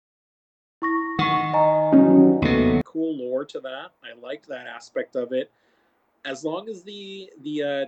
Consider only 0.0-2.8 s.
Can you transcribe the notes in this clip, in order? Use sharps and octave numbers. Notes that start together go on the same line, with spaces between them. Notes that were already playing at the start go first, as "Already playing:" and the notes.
E4 C#6 A#6
D#3 F#5 C#6
D#5 G#5 A#5
G2 E3 F#3 C#4 D#4
D#2 C3 F#3 A3 B3